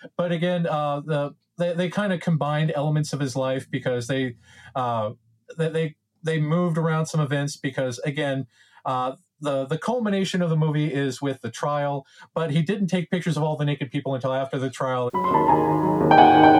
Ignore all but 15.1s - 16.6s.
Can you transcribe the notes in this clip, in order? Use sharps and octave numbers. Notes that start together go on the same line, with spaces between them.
F#3 B5
C6
D#2 A5 B5
D#2 G#5 A#5
D#3
F#3
D#2
G5
D#2 F#5 G#5
D#3
G5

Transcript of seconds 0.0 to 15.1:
But again uh, the they, they kind of combined elements of his life because they uh, they they moved around some events because again uh, the the culmination of the movie is with the trial but he didn't take pictures of all the naked people until after the trial.